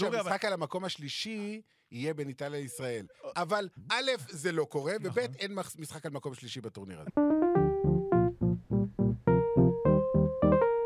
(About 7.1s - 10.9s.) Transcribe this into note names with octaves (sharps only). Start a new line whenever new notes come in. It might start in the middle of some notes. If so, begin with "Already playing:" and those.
D4
D#4
F4
D2 D3 F3 G4
D2 D3 F3
C2 A#2 F3 F4
C2 A#2 F3
C2 A#2 G3
C2 A#2 G3
D2 C3 F3 A#4
D2 C3 F3
D#2 D#3 G3 C5
D#2 D#3 G3
D#2 D#3 G3 D5
C5
A#4